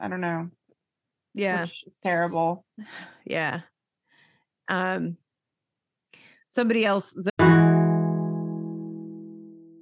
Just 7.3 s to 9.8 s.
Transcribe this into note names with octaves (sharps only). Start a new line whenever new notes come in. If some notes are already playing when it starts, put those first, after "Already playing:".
E3 G#3 F#4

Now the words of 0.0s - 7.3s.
I don't know. yeah. which is terrible. yeah um somebody else